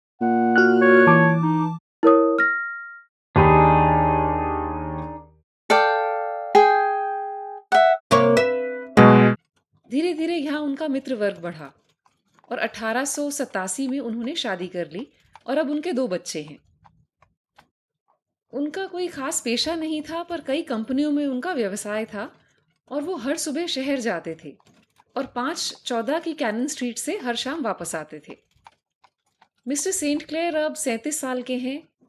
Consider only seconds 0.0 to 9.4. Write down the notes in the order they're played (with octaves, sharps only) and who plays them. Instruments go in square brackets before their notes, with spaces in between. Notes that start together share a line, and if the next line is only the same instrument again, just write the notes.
[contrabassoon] A#2 [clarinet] F#5
[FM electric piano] F#4 F6 F#6
[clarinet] C#5
[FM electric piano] E3 A5 D6
[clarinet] D#4
[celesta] E4 A#4 C#5 D#6
F6 A#6
[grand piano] D#2 G4 B5 [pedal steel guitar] D4 D#4 G#4
[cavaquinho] A4 D5 F5 G5
G#4 G5 G#5
E5 F#5
[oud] C3 A#3 C#5
[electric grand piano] B4 [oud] E5
[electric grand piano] B2 G#3 [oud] F#3